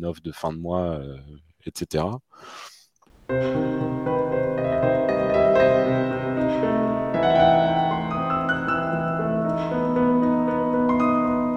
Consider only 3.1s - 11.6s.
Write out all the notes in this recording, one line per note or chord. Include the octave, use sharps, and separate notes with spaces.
C3 C5
D#3
D#3
D#3 B4
C3 C5
C3 D#5
E5
D#5
D#3 C5
G3 D#5
D#5
G3 E5
C5
C3 D#5
C3
C3
D#4
A3
D#4
E3 E5
F#5
E5
G5
D#4 F#5
D#4 G5
A3 C6
D#6
C4
E6
D#4
F#6
E3 E6
E3
A3
D#4
B3
B3
D#4
B3
B3
C6
D#4 D#6
B3